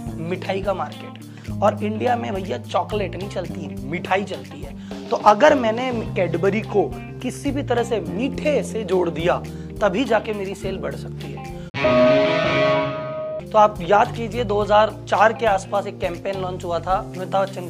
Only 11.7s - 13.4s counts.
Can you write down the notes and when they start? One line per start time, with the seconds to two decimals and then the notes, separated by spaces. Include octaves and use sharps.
11.76 C#3
11.84 B2 D#5
12.05 C#3
12.24 E3
12.44 C#3 D#5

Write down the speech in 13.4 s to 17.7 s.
तो आप याद कीजिए 2004 के आसपास एक कैंपेन लॉन्च हुआ था अमिताभ बच्चन के